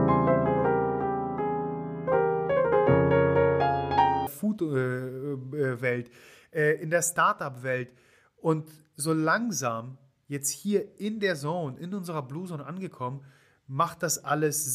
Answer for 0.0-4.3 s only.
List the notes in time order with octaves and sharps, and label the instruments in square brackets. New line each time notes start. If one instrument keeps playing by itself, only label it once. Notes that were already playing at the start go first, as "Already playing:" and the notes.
Already playing: [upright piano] E2 C#3 G3 C4 E4
G#5 C6
C5 E5
G#4 C5
C5
G4 A#4
G4
G#4
C5
G4 A#4
C#5
C5
A#4
G#4 C5
F2 C#3 F3 A#4 C#5
A#4 C#5
A#4 C#5
F5 G#5
G#5
G5 A#5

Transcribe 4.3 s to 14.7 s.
Food-Welt, äh, äh, in der Startup-Welt. Und so langsam, jetzt hier in der Zone, in unserer Blue Zone angekommen, macht das alles